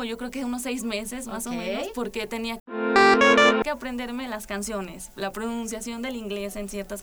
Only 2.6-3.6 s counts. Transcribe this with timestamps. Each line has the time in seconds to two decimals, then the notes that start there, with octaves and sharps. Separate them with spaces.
2.71 A3 C4 F4 A#4
2.96 G4
3.21 C#5
3.38 D5